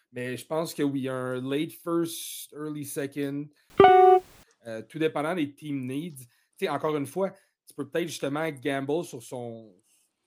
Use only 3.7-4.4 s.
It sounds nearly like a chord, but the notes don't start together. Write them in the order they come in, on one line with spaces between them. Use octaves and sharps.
G4 F#5 F#4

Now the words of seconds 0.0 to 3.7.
Mais je pense que oui, un late first, early second.